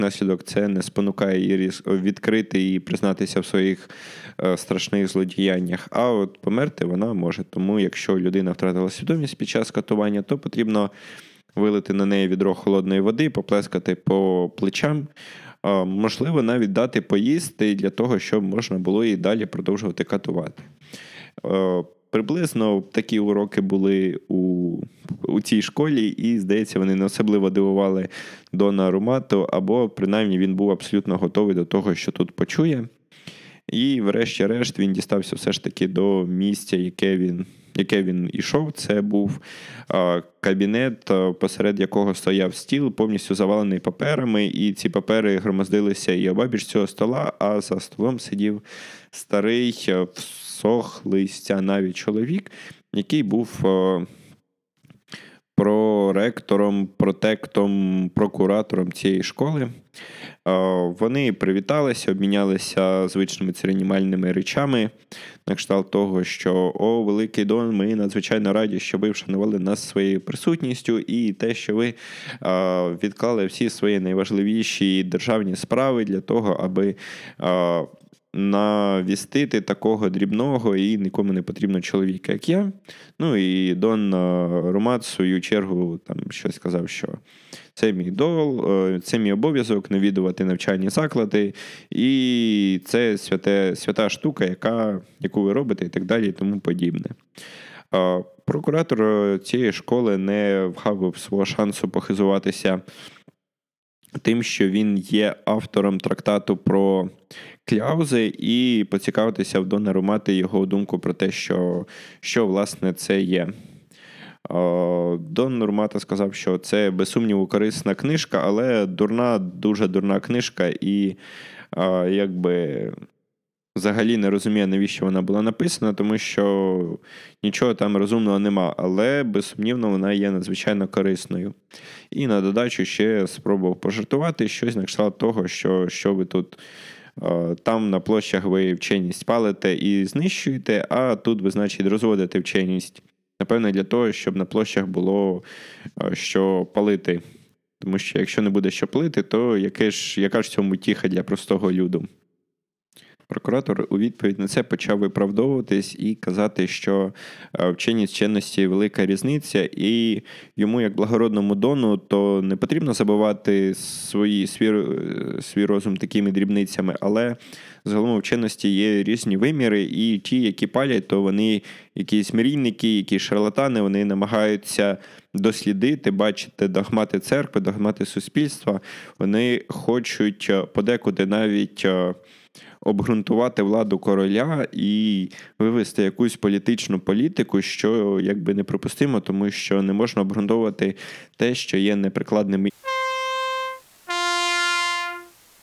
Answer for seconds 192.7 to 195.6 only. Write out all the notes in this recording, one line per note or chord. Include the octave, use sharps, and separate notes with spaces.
C5
F4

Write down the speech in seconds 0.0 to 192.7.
наслідок, це не спонукає її відкрити і признатися в своїх е, страшних злодіяннях. А от померти вона може. Тому, якщо людина втратила свідомість під час катування, то потрібно вилити на неї відро холодної води, поплескати по плечам. Можливо, навіть дати поїсти для того, щоб можна було і далі продовжувати катувати. Приблизно такі уроки були у у цій школі, і, здається, вони не особливо дивували Дона Румату, або принаймні він був абсолютно готовий до того, що тут почує. І, врешті-решт, він дістався все ж таки до місця, яке він яке він ішов. Це був кабінет, посеред якого стояв стіл, повністю завалений паперами, і ці папери громоздилися і обабіч цього стола, а за столом сидів старий, всохлий навіть чоловік, який був проректором, протектом, прокуратором цієї школи. Вони привіталися, обмінялися звичними церемоніальними речами, на кшталт того, що о, Великий Дон, ми надзвичайно раді, що ви вшанували нас своєю присутністю, і те, що ви відклали всі свої найважливіші державні справи для того, аби навістити такого дрібного і нікому не потрібного чоловіка, як я. Ну і Дон Ромат, в свою чергу, там щось сказав, що це мій дол, е, це мій обов'язок навідувати навчальні заклади, і це святе, свята штука, яка, яку ви робите, і так далі, і тому подібне. Прокуратор цієї школи не вгавив свого шансу похизуватися тим, що він є автором трактату про кляузи, і поцікавитися в донору мати його думку про те, що, що власне це є. Дон Нурмата сказав, що це без сумніву корисна книжка, але дурна, дуже дурна книжка, і якби взагалі не розуміє, навіщо вона була написана, тому що нічого там розумного нема, але безсумнівно вона є надзвичайно корисною. І на додачу ще спробував пожартувати щось на кшталт того, що що ви тут. Там на площах ви вченість палите і знищуєте, а тут ви, значить, розводите вченість. Напевно, для того, щоб на площах було що палити. Тому що якщо не буде що палити, то яке ж, яка ж цьому тіха для простого люду? Прокуратор у відповідь на це почав виправдовуватись і казати, що е, вченість чинності велика різниця, і йому, як благородному дону, то не потрібно забувати свої, свій, е, свій розум такими дрібницями, але загалом в чинності є різні виміри, і ті, які палять, то вони якісь мрійники, якісь шарлатани, вони намагаються дослідити, бачити догмати церкви, догмати суспільства. Вони хочуть е, подекуди навіть обґрунтувати владу короля і вивести якусь політичну політику, що якби неприпустимо, тому що не можна обґрунтовувати те, що є неприкладними